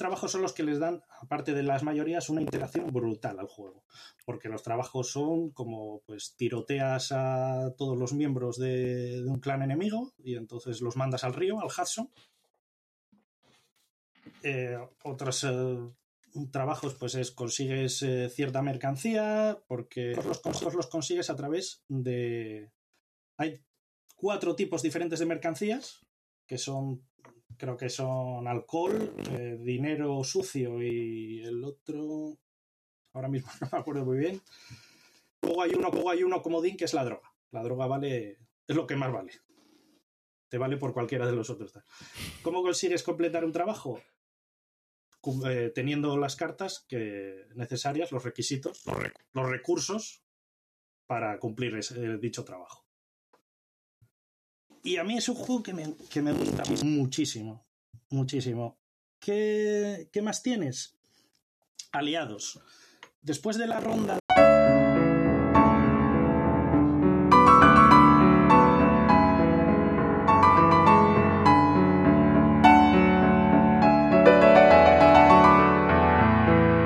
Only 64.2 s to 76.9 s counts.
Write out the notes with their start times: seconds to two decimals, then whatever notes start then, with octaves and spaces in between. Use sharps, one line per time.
64.30 F#5
64.36 D2 C#5 E5
64.66 C#3
64.96 E3
65.25 E1
65.54 D2 A5 C#6
65.84 C#3
66.13 E3
66.43 E1
66.73 D3
67.02 F#3
67.32 B3 B5 D6
67.46 C#6 E6
67.61 D2 D6 F#6
67.76 C#6 E6
67.91 D3 B5 D6
68.21 F#3
68.50 B3 A5 C#6
68.80 D2
69.09 F#2 G#5 B5
69.39 E3
69.68 G#3
69.98 F#1
70.27 F#2 A5 C#6
70.43 B5 D6
70.57 E3 B5 D6
70.71 B5 D6
70.86 G#3 A5 C#6
71.16 F#1
71.45 D3 G#5 B5
71.75 F#3
72.05 D2
72.35 D2
72.64 D3 F#5 A5
72.93 F#3
73.22 D2
73.53 D2
73.82 D3 E5 G#5
74.11 F#3 C#5 E5
74.26 B4 D5
74.41 A3 C#5 E5
74.55 D5 F#5
74.70 E2 E5 G#5
74.85 D5 F#5
75.00 D3 E5 G#5
75.14 F#5 A5
75.30 F#3 A5 C#6
75.44 B5 D6
75.59 A3
75.89 E2
76.18 A2
76.47 E3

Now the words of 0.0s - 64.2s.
trabajos son los que les dan, aparte de las mayorías, una interacción brutal al juego. Porque los trabajos son como, pues, tiroteas a todos los miembros de, un clan enemigo y entonces los mandas al río, al Hudson. Eh, otros eh, trabajos, pues, es consigues eh, cierta mercancía, porque los consejos los consigues a través de... Hay cuatro tipos diferentes de mercancías, que son creo que son alcohol, eh, dinero sucio y el otro, ahora mismo no me acuerdo muy bien. Luego hay uno, luego hay uno comodín que es la droga. La droga vale, es lo que más vale. Te vale por cualquiera de los otros. ¿Cómo consigues completar un trabajo? Eh, teniendo las cartas que necesarias, los requisitos, los, rec- los recursos para cumplir ese- dicho trabajo. Y a mí es un juego que me, que me gusta muchísimo. Muchísimo. ¿Qué, ¿Qué más tienes? Aliados. Después de la ronda